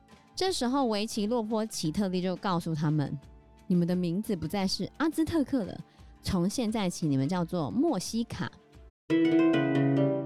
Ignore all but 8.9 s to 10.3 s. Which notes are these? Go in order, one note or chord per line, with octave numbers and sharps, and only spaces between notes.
E3 E5
F#5
E3
C5
C#3 B4
C#3
G3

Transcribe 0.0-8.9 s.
这时候维奇洛坡奇特利就告诉他们：“你们的名字不再是阿兹特克了，从现在起你们叫做墨西卡。”